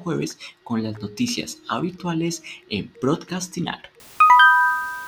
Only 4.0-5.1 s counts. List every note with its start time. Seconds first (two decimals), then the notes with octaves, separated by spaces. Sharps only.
4.20 D#6
4.30 B5
4.39 G6